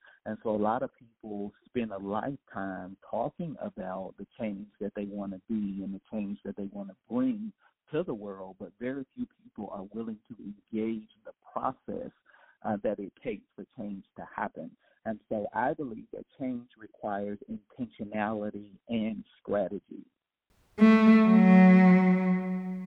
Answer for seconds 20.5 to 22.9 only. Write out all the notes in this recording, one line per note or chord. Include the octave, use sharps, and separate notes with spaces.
A3
F#3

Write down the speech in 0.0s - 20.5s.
And so a lot of people spend a lifetime talking about the change that they want to be and the change that they want to bring to the world, but very few people are willing to engage in the process uh, that it takes for change to happen. And so I believe that change requires intentionality and strategy.